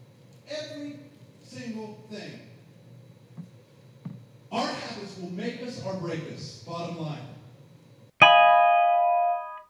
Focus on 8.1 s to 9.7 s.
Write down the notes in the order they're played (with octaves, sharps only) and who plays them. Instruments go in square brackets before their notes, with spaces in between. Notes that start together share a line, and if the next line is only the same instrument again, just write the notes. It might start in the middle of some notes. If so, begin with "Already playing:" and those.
[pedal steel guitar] D#5 G#5 B5 [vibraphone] F5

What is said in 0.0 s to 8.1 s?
Every single thing. Our habits will make us or break us, bottom line.